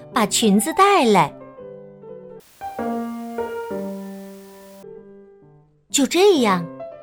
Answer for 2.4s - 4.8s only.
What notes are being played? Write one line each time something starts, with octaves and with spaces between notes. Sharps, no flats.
G5
A#3
A#4
G3